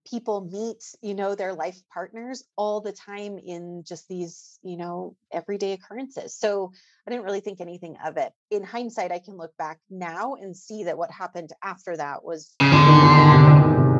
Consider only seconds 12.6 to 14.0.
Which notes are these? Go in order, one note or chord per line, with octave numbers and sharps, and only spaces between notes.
C#3
E2 D3
D#3
E2
D#3
C3
E2
D#3
C3